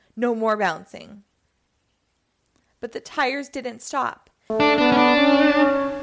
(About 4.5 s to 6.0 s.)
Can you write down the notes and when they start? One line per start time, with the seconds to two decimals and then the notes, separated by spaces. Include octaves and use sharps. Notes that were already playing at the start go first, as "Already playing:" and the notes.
Already playing: A3
4.60 D4
4.78 B3 D4
4.92 C#4
4.97 D4
5.14 C#4
5.52 C#4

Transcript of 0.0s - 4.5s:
No more bouncing. But the tires didn't stop.